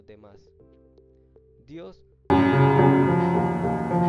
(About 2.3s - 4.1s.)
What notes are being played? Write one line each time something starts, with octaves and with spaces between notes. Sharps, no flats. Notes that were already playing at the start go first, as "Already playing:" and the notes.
Already playing: F#2 A2 G3
C#3
F#2
F3
D#2
D#2
F3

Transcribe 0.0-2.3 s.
demás. Dios